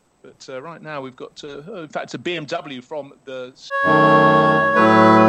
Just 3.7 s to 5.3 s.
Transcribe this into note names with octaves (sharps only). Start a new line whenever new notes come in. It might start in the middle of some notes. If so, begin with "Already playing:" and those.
Already playing: C#5
F#2 D#3 A3
A2 F#3 A3 B4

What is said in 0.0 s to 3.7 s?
But uh, right now, we've got, uh, in fact, a BMW from the